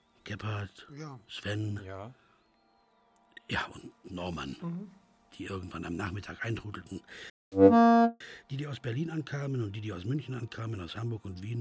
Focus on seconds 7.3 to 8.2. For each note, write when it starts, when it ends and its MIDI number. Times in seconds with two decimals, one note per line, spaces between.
7.54 7.66 43
7.69 8.04 58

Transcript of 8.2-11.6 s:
Die, die aus Berlin ankamen und die, die aus München ankamen, aus Hamburg und Wien